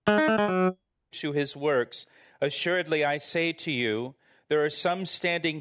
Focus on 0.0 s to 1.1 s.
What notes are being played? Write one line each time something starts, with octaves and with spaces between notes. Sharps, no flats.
G#3
D#4
A3
G#3
F#3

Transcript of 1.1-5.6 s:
to his works. Assuredly, I say to you, there are some standing